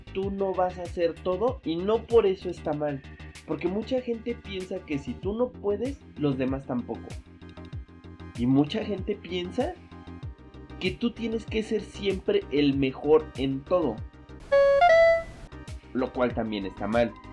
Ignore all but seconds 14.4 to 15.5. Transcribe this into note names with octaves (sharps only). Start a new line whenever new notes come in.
C#5
F5
E5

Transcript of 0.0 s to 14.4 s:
tú no vas a hacer todo y no por eso está mal. Porque mucha gente piensa que si tú no puedes, los demás tampoco. Y mucha gente piensa que tú tienes que ser siempre el mejor en todo.